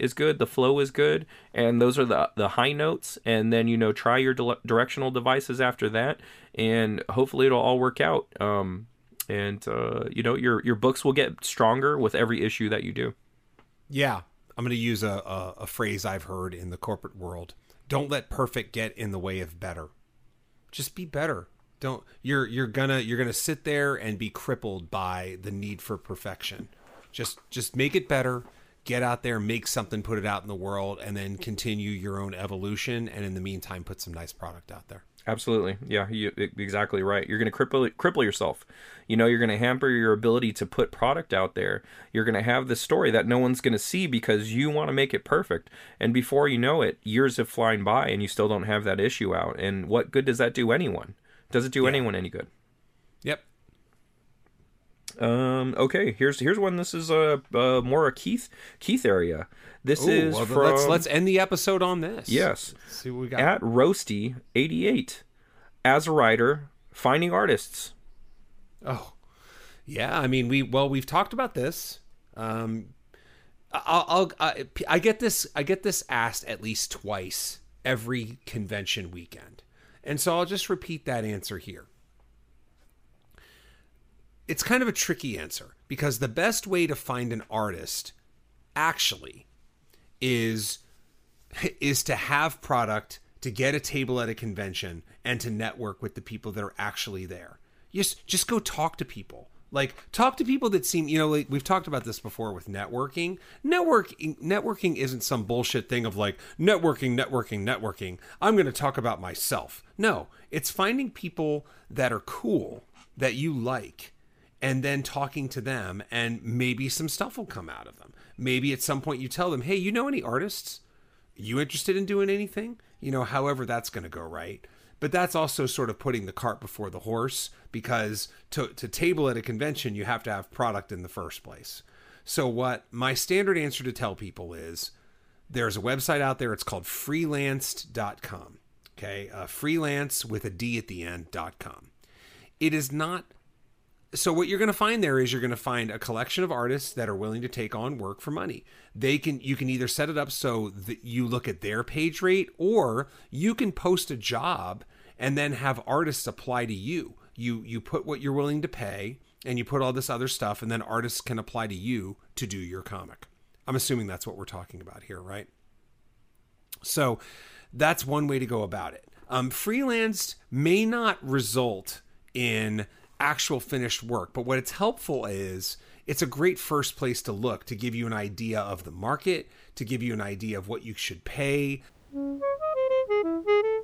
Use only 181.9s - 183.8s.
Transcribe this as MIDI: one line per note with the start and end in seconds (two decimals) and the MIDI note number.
182.12 182.35 61
182.42 182.53 73
182.60 182.74 75
182.75 182.86 72
182.90 183.01 72
183.09 183.22 68
183.24 183.39 64
183.46 183.60 68
183.63 183.77 69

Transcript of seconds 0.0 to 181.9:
is good, the flow is good, and those are the the high notes. And then you know try your di- directional devices after that, and hopefully it'll all work out. Um, and uh, you know your your books will get stronger with every issue that you do. Yeah, I'm going to use a, a, a phrase I've heard in the corporate world. Don't let perfect get in the way of better. Just be better. Don't you're you're gonna you're gonna sit there and be crippled by the need for perfection. Just just make it better. Get out there, make something, put it out in the world, and then continue your own evolution. And in the meantime, put some nice product out there. Absolutely. Yeah, you, exactly right. You're going to cripple cripple yourself. You know, you're going to hamper your ability to put product out there. You're going to have this story that no one's going to see because you want to make it perfect. And before you know it, years have flown by and you still don't have that issue out. And what good does that do anyone? Does it do yeah. anyone any good? Yep. Um, okay, here's here's one. This is a uh, uh, more a Keith Keith area. This Ooh, is well, from, let's let's end the episode on this. Yes. Let's see what we got. At Roasty eighty eight, as a writer, finding artists. Oh, yeah. I mean, we well, we've talked about this. Um, I'll, I'll I, I get this I get this asked at least twice every convention weekend, and so I'll just repeat that answer here it's kind of a tricky answer because the best way to find an artist actually is is to have product to get a table at a convention and to network with the people that are actually there. Just just go talk to people. Like talk to people that seem you know like we've talked about this before with networking. Networking networking isn't some bullshit thing of like networking networking networking. I'm going to talk about myself. No it's finding people that are cool that you like and then talking to them and maybe some stuff will come out of them. Maybe at some point you tell them hey you know any artists? You interested in doing anything? You know however that's going to go right? But that's also sort of putting the cart before the horse because to, to table at a convention you have to have product in the first place. So what my standard answer to tell people is there's a website out there it's called freelanced.com okay? Uh, freelance with a d at the end.com it is not so what you're going to find there is you're going to find a collection of artists that are willing to take on work for money. They can you can either set it up so that you look at their page rate or you can post a job and then have artists apply to you. You you put what you're willing to pay and you put all this other stuff and then artists can apply to you to do your comic. I'm assuming that's what we're talking about here, right? So that's one way to go about it. Um, freelanced may not result in actual finished work. But what it's helpful is it's a great first place to look to give you an idea of the market, to give you an idea of what you should pay